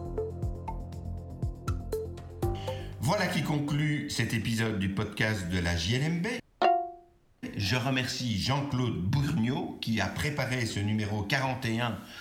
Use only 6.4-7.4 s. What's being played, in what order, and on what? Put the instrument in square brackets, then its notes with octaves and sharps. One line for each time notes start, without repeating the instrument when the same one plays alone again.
[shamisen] F4 F#4 F5